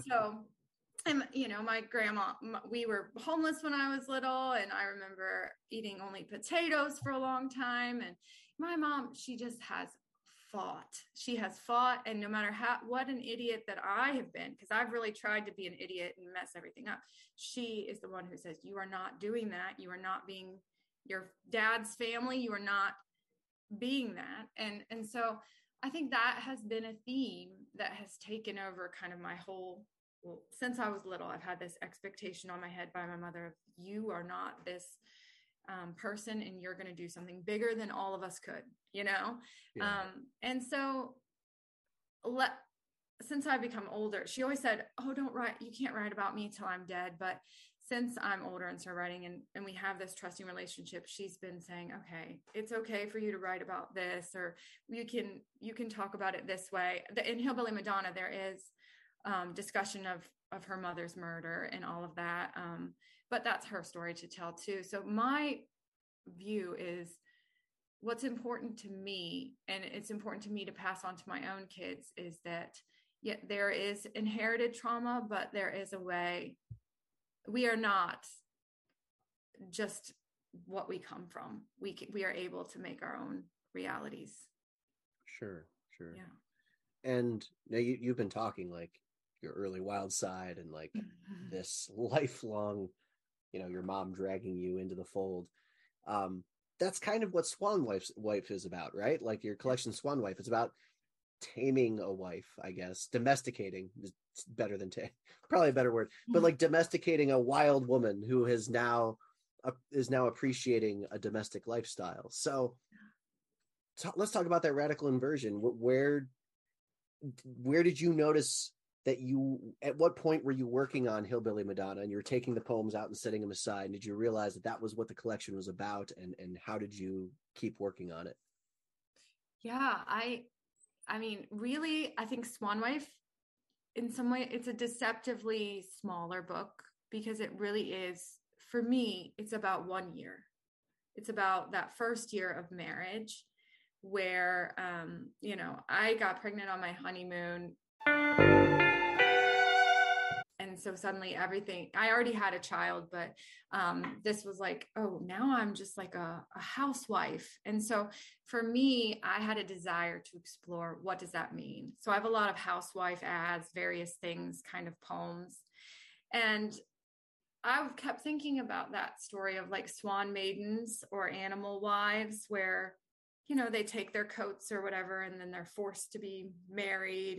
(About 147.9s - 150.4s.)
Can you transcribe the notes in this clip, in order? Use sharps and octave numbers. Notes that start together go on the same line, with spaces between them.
D4 A5
G1 F4 A#4
F4
G4 B4 F#5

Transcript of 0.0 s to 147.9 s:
So, and you know, my grandma, we were homeless when I was little, and I remember eating only potatoes for a long time. And my mom, she just has fought. She has fought, and no matter how what an idiot that I have been, because I've really tried to be an idiot and mess everything up. She is the one who says, "You are not doing that. You are not being your dad's family. You are not being that." And and so I think that has been a theme that has taken over kind of my whole. Well, since I was little, I've had this expectation on my head by my mother of you are not this um, person and you're going to do something bigger than all of us could you know yeah. um, and so let since i've become older she always said oh don't write you can't write about me till i'm dead but since i'm older and start writing and, and we have this trusting relationship she's been saying okay it's okay for you to write about this or you can you can talk about it this way in hillbilly madonna there is um, discussion of of her mother's murder and all of that. Um, but that's her story to tell too. So my view is what's important to me and it's important to me to pass on to my own kids is that yeah there is inherited trauma but there is a way. We are not just what we come from. We we are able to make our own realities. Sure sure. Yeah. And now you, you've been talking like your early wild side and like mm-hmm. this lifelong you know your mom dragging you into the fold um that's kind of what swan wife's wife is about right like your collection swan wife it's about taming a wife, I guess. Domesticating is better than ta- probably a better word, but like domesticating a wild woman who has now uh, is now appreciating a domestic lifestyle. So t- let's talk about that radical inversion. Where where did you notice that you at what point were you working on hillbilly madonna and you were taking the poems out and setting them aside? And did you realize that that was what the collection was about and and how did you keep working on it? Yeah i i mean really i think swan wife in some way it's a deceptively smaller book because it really is for me it's about one year. It's about that first year of marriage where um you know i got pregnant on my honeymoon